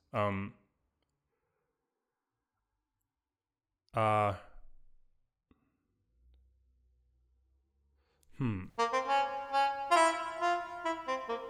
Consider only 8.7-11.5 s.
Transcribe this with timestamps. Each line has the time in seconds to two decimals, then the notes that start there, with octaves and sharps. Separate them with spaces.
8.79 A#3
8.93 C4
9.07 C#4
9.52 C#4
9.91 F4
9.96 E4
10.41 F4
10.85 E4
11.07 C4
11.29 A#3